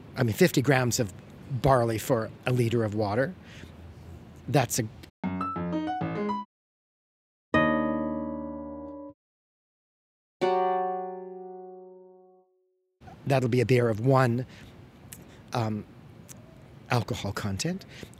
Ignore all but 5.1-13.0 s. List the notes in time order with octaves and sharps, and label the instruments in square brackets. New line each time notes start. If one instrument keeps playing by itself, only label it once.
[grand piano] F#2
E6
F2
D#4
F#5
A1
G#3
B5
[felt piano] D#2 [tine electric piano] D4 C#5 B5 [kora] D#5
[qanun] F#3 G4 D5 F#5